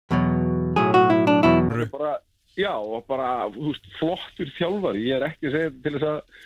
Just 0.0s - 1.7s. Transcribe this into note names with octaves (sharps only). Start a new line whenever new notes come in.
E2 B2 F#3
B1 A2 F#3 G#4
F#4
E4
D4
E2 B2 F#3 E4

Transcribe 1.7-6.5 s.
hann áru. bara, Já, og bara, veist, flottur þjálfari ég er ekki að segja til þess að